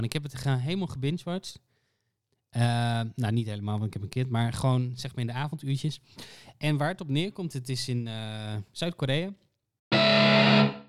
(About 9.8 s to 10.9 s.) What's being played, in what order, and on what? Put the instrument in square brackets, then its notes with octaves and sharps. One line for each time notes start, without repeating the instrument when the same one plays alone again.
[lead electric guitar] C#2 E5